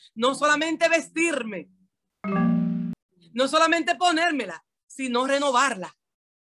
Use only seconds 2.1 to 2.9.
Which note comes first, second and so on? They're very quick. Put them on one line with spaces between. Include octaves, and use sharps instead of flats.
G3 G4 F3 A#3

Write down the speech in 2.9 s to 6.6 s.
no solamente ponérmela, sino renovarla.